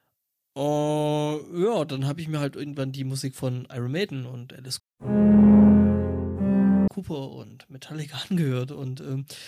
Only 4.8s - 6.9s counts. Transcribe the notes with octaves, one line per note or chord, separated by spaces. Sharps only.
F2 C3 G#3
F2 C3 G3